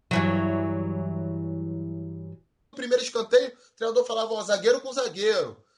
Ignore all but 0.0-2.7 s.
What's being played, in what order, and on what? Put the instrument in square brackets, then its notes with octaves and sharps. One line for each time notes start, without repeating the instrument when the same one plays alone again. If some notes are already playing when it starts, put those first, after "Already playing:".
[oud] G2 E3 F#3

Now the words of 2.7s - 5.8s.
primeiro escanteio, o treinador falava ó, zagueiro com zagueiro,